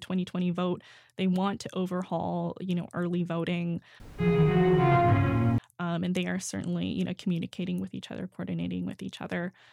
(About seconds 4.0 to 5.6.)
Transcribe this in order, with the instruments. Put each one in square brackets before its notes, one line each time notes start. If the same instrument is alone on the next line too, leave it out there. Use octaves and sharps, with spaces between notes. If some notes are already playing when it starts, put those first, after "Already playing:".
[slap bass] F3 [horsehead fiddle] G#4
[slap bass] D#3
[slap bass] F3 [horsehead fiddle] F#4
[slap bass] C#3 [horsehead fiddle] F4
[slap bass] A#2
[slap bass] G#2 [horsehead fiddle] C#4
[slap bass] A#2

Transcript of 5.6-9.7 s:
um, and they are certainly, you know, communicating with each other, coordinating with each other.